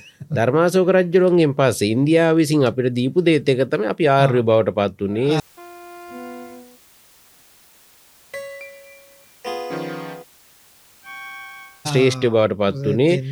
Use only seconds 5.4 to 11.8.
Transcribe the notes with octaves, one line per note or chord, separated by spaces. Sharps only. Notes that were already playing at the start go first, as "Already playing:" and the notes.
F4
B3
C#5 B6
D7
B3 F4 G#4
D#3 F3 C#4
G5 C#6